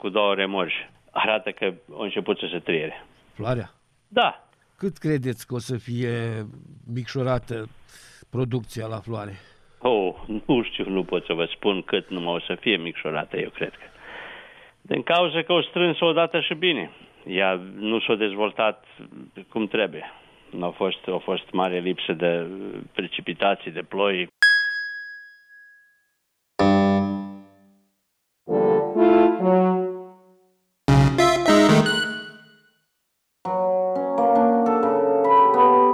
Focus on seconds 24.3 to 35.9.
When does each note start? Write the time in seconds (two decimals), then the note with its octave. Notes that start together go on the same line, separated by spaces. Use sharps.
24.42 G#6
26.60 G2
28.49 E2 D3 F3 G3 A#3 A4
28.96 A3 E4 F4
29.40 F#3
30.88 B1 C#3
31.18 F4 E5
31.46 G#3 D#4 E5
31.69 D#3 G#3 A3
31.86 F#6
33.45 F#3
33.95 C#4
34.18 A#3
34.35 D4
34.66 A4
34.83 C#3
35.24 B5
35.37 G4
35.54 B3